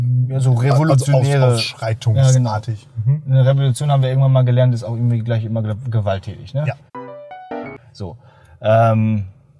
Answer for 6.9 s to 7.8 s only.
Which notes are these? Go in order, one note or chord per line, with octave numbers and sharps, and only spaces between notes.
C3 B4 B5
D5
F#5
B3 D4 A#4 E5 F5 G5
A1 C#3 C#7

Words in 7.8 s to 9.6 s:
So. Ähm,